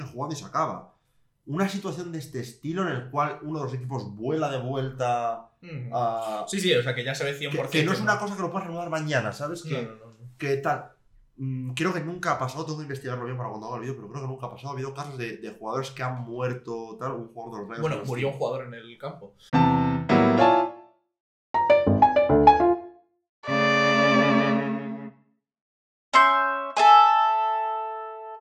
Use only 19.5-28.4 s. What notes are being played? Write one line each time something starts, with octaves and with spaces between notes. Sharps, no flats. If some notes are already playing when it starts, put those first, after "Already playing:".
E2 C3 A5
A2 F#3 G3 A#3 B3 E4
E4 F4 C#5 D5 G#5 A5
A#5
D5
G#1
G#5
D5
D2
G#5
F4
C#3 A3 D5
C#4 E5 C6 G6
A4 E5 G#5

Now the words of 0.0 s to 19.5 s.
jugando y se acaba. Una situación de este estilo en el cual uno de los equipos vuela de vuelta a. Sí, sí, o sea, que ya se ve Que, 100%. que no es una cosa que lo puedas reanudar mañana, ¿sabes? Que, no, no, no. que tal. Mm, Creo que nunca ha pasado, tengo que investigarlo bien para cuando haga el vídeo, pero creo que nunca ha pasado. Ha habido casos de, de jugadores que han muerto, tal, un jugador de los Lions. Bueno, que murió un jugador en el campo.